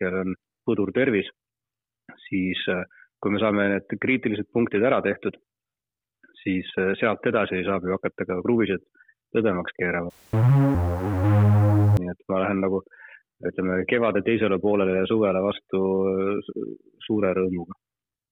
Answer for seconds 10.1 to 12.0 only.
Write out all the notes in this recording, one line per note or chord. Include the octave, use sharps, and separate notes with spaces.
A2
B2
C#3
F2
F#2
G#2
F#2
G#2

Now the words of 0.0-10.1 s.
kellel on põdur tervis, siis äh, kui me saame need kriitilised punktid ära tehtud, siis sealt edasi saab ju hakata ka kruvisid tõdemaks keerama,